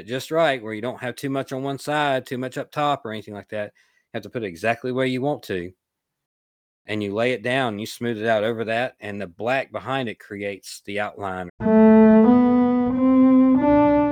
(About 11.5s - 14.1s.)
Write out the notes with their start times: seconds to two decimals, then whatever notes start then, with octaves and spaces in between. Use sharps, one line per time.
11.64 A3
12.29 B3
12.94 C4
13.59 D4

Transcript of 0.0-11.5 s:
it just right where you don't have too much on one side too much up top or anything like that you have to put it exactly where you want to and you lay it down you smooth it out over that and the black behind it creates the outline